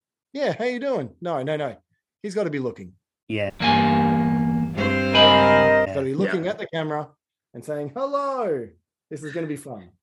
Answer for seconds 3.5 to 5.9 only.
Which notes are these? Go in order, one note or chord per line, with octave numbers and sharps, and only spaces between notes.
E2 G2 A#3 G#5
G2 C4 C5
C#2 A#4 D#5 G#5 B5